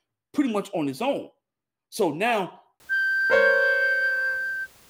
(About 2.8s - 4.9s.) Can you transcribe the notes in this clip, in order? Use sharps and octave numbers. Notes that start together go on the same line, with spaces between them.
G6
A#4 C5 C#5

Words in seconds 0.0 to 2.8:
pretty much on his own. So now